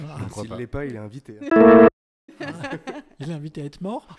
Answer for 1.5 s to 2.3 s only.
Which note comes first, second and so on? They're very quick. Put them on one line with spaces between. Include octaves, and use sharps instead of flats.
E4 A3 A#3